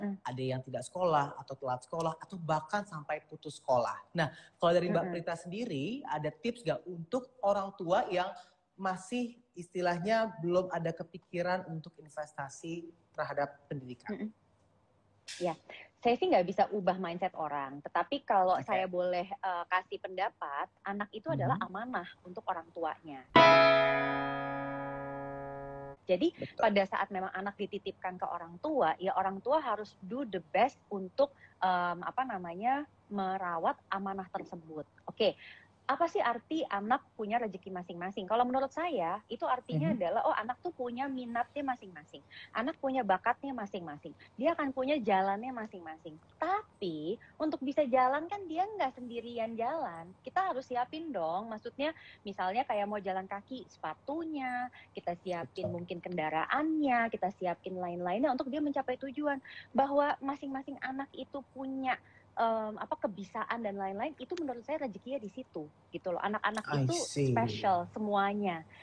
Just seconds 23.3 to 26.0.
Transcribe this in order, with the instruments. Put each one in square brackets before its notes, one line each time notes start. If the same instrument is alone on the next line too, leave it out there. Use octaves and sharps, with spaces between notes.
[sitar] C#3 B3 [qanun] E5 F#5 [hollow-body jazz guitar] B5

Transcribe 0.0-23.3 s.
ada yang tidak sekolah atau telat sekolah atau bahkan sampai putus sekolah. Nah, kalau dari Mbak. Prita sendiri ada tips gak untuk orang tua yang masih istilahnya belum ada kepikiran untuk investasi terhadap pendidikan? Mm-mm. Saya sih nggak bisa ubah mindset orang, tetapi kalau Oke. saya boleh eh, kasih pendapat, anak itu Mhm. adalah amanah untuk orang tuanya.